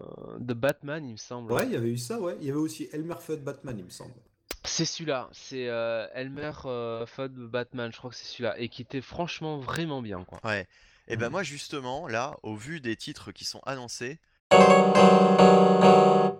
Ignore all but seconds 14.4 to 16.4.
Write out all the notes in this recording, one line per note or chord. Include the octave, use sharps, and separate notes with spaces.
G2 D#3 F#3 C#5
C5
C#5
G2 D#3 F#3 C5
G2 D#3 F#3
G2 D#3 F#3